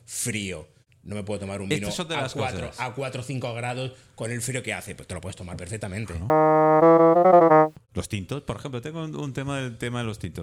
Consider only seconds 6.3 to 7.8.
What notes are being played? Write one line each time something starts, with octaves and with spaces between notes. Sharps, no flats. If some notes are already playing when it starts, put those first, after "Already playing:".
Already playing: D#3
E3
E3
F3
F#3
F3
E3
D#3